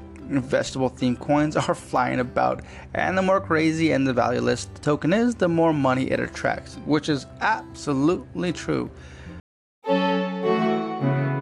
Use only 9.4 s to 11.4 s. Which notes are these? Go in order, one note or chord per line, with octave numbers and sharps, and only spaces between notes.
F#3 C#4 A4
E3 A3 F#4
C#3 E3 B3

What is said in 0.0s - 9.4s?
vegetable themed coins are flying about, and the more crazy and the valueless the token is, the more money it attracts, which is absolutely true.